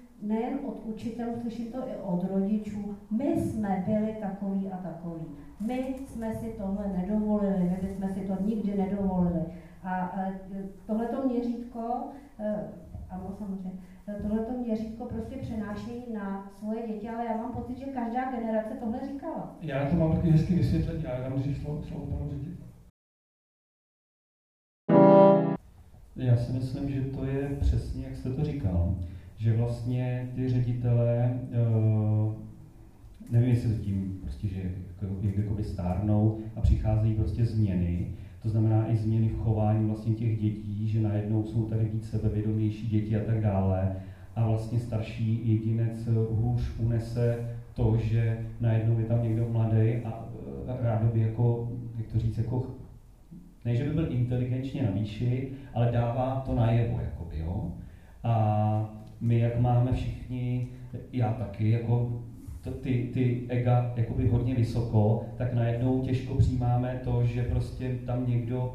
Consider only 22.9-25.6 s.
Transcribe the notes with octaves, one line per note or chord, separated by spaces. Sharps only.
C#3 E3 G3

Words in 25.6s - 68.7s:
Já si myslím, že to je přesně, jak jste to říkal, že vlastně ty ředitelé, uh, nevím, jestli tím prostě, že jako, jakoby stárnou a přicházejí prostě změny, to znamená i změny v chování vlastně těch dětí, že najednou jsou tady víc sebevědomější děti a tak dále. A vlastně starší jedinec hůř unese to, že najednou je tam někdo mladý a rád by jako, jak to říct, jako ne, že by byl inteligentně na výši, ale dává to najevo, jakoby, jo. A my, jak máme všichni, já taky, jako ty, ty ega jakoby hodně vysoko, tak najednou těžko přijímáme to, že prostě tam někdo